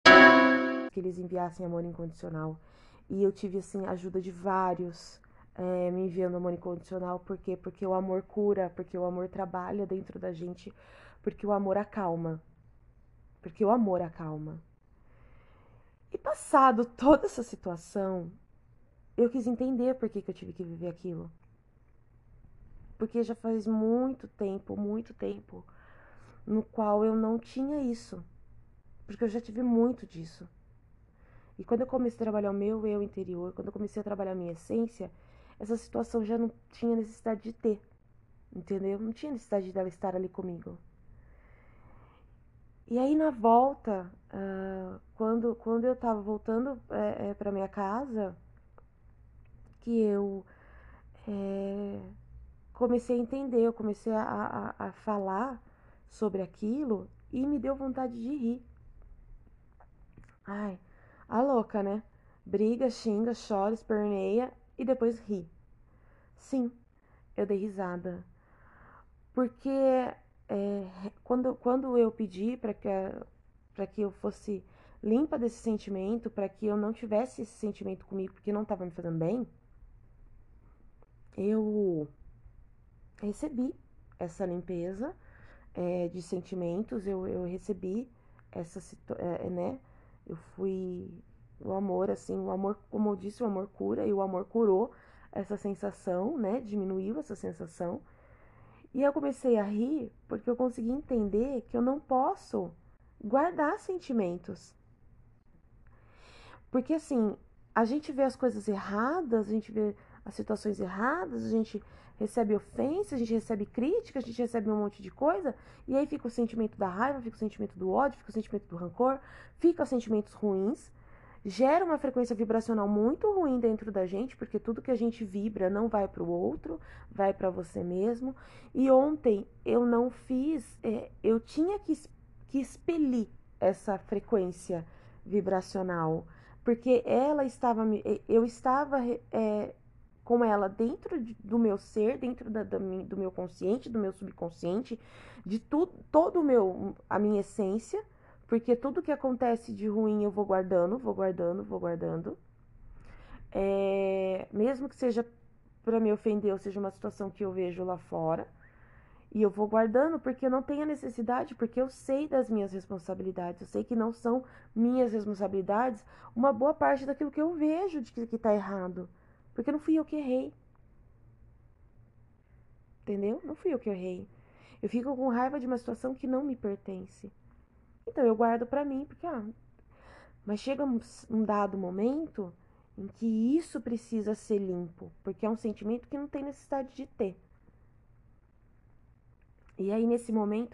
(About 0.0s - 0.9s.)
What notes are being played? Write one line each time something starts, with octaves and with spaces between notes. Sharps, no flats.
C4 E4 F#4 C#5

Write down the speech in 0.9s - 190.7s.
que eles enviassem amor incondicional e eu tive, assim, ajuda de vários é, me enviando amor incondicional. Por quê? Porque o amor cura, porque o amor trabalha dentro da gente, porque o amor acalma. Porque o amor acalma. E passado toda essa situação, eu quis entender por que, que eu tive que viver aquilo. Porque já faz muito tempo, muito tempo, no qual eu não tinha isso. Porque eu já tive muito disso. E quando eu comecei a trabalhar o meu eu interior, quando eu comecei a trabalhar a minha essência, essa situação já não tinha necessidade de ter. Entendeu? Não tinha necessidade dela estar ali comigo. E aí na volta, uh, quando, quando eu tava voltando é, é, para minha casa, que eu é, comecei a entender, eu comecei a, a, a falar sobre aquilo e me deu vontade de rir. Ai, a louca, né? Briga, xinga, chora, esperneia e depois ri. Sim, eu dei risada. Porque é, quando, quando eu pedi para que, que eu fosse limpa desse sentimento, para que eu não tivesse esse sentimento comigo porque não estava me fazendo bem, eu recebi essa limpeza é, de sentimentos, eu, eu recebi essa, é, né? Eu fui o amor, assim, o amor, como eu disse, o amor cura e o amor curou essa sensação, né? Diminuiu essa sensação. E eu comecei a rir porque eu consegui entender que eu não posso guardar sentimentos. Porque assim, a gente vê as coisas erradas, a gente vê as situações erradas, a gente recebe ofensa, a gente recebe crítica, a gente recebe um monte de coisa, e aí fica o sentimento da raiva, fica o sentimento do ódio, fica o sentimento do rancor, fica os sentimentos ruins, gera uma frequência vibracional muito ruim dentro da gente, porque tudo que a gente vibra não vai para o outro, vai para você mesmo. E ontem eu não fiz, é, eu tinha que, que expelir essa frequência vibracional, porque ela estava, eu estava é, com ela dentro do meu ser, dentro da, da, do meu consciente, do meu subconsciente, de tudo, todo o meu, a minha essência porque tudo que acontece de ruim eu vou guardando, vou guardando, vou guardando. É, mesmo que seja para me ofender ou seja uma situação que eu vejo lá fora. E eu vou guardando porque eu não tenho a necessidade, porque eu sei das minhas responsabilidades, eu sei que não são minhas responsabilidades uma boa parte daquilo que eu vejo de que, que tá errado. Porque não fui eu que errei. Entendeu? Não fui eu que errei. Eu fico com raiva de uma situação que não me pertence. Então eu guardo para mim, porque ah, mas chega um, dado momento em que isso precisa ser limpo, porque é um sentimento que não tem necessidade de ter. E aí nesse momento